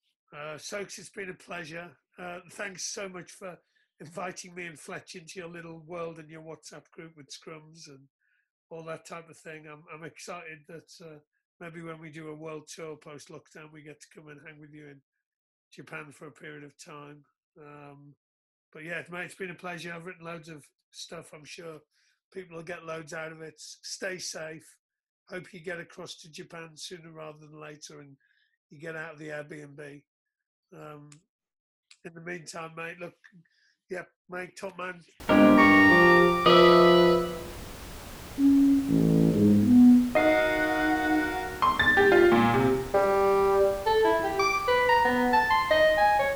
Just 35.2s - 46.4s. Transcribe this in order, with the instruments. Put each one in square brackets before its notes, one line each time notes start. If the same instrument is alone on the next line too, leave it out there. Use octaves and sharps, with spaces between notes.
[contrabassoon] G1 [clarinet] G#3 [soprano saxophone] C4 [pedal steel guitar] G4 A#4
[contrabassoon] G2 [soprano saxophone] A#5 [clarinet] C#6
[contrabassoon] F3 [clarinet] D6
[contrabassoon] F3 [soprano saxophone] B4 [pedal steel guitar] D#5 E5
[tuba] C#4
A1
G#2
B3
[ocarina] D#4 [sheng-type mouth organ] F#4 A#4 F5 [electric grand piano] D#5 C7 [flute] F#5
[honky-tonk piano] C6
A6
G4
F4
A#2
C3
[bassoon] G3
[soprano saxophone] A4
E4
G4
D6
B4
A#5
B3
A5
C6
D#5
G#5
C#5